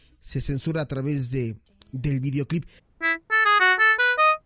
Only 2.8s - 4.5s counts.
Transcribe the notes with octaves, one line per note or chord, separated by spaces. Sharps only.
E4
A4
G#4
F#4
A4
B4
D#5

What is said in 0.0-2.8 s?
se censura a través de del videoclip.